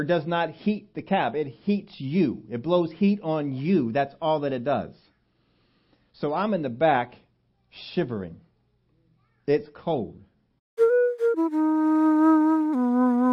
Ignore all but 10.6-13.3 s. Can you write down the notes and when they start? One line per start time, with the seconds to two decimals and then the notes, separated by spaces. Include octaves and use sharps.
10.79 A#4
10.90 B4
11.20 A#4
11.36 E4
11.51 D#4
12.74 B3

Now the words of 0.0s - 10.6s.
does not heat the cab. It heats you. It blows heat on you. That's all that it does. So I'm in the back shivering. It's cold.